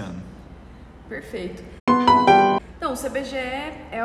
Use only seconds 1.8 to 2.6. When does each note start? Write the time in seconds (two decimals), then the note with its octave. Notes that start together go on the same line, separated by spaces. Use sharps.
1.88 B3 C6
2.08 B5
2.27 G3 G5